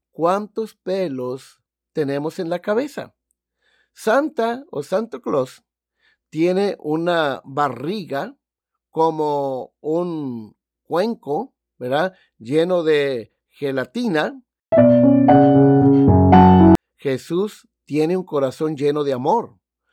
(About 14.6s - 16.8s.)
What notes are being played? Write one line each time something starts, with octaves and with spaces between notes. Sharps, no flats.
E5
B2 D5
C#4
C#3 D5 F#5
C#3
C#3
F#2
F#3 F#5 A5
E4